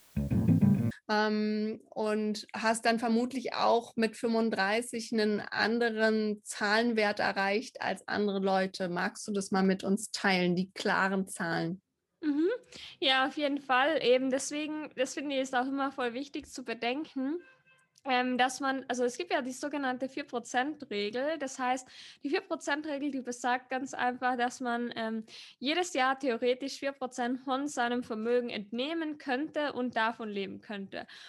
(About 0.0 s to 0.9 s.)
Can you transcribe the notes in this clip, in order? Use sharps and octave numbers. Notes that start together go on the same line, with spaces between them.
C#2
B1 F2 A2
G#2 E3 A#3 C4
G#2 C#3 G3 A3
G#1 A#2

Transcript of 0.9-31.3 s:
ähm, und hast dann vermutlich auch mit 35 einen anderen Zahlenwert erreicht als andere Leute. Magst du das mal mit uns teilen, die klaren Zahlen? Mhm. Ja, auf jeden Fall. Eben deswegen, das finde ich ist auch immer voll wichtig zu bedenken, ähm, dass man, also es gibt ja die sogenannte 4%-Regel. Das heißt, die 4%-Regel, die besagt ganz einfach, dass man ähm, jedes Jahr theoretisch 4% von seinem Vermögen entnehmen könnte und davon leben könnte.